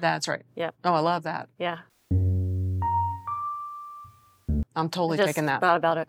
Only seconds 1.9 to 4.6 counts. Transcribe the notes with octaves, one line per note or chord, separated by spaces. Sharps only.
F#2
A#5
D6
D2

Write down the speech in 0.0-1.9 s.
That's right. Yep. Oh, I love that. Yeah.